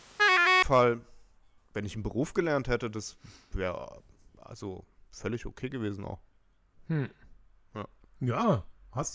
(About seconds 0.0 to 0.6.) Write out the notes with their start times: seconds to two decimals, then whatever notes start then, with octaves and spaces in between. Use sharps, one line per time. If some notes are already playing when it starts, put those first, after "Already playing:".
0.20 G#4
0.29 F#4
0.37 F4
0.46 F#4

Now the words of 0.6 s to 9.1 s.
Fall, wenn ich einen Beruf gelernt hätte, das wäre also völlig okay gewesen auch. Hm. Ja. ja, hast